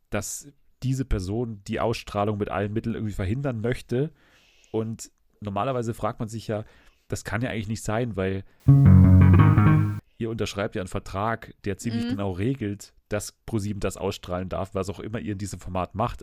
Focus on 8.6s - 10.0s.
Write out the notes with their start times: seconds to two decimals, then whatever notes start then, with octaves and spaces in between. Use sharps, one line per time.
8.68 C#3
8.85 F#2
9.04 F#2
9.21 C#3
9.33 E3
9.39 G#2 D#3
9.57 G#2
9.66 D#3